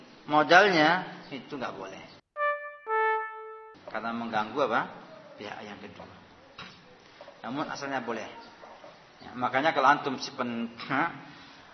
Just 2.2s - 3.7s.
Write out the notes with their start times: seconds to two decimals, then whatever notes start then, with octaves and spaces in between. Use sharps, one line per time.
2.38 D5
2.88 A4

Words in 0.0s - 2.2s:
modalnya, itu enggak boleh.